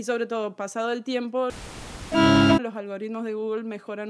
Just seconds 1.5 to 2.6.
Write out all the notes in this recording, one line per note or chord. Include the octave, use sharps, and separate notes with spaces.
G#2 C#3 E4 F6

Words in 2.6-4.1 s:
los algoritmos de Google mejoran